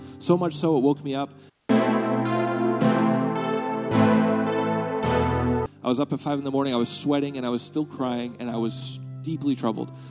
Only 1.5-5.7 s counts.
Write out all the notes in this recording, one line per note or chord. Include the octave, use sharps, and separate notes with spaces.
B2 A3 C4 E4
F4
C3 E3 A3 C4
A4
A2 E3 A3 C4 B4
A4
E2 B2 B3 A4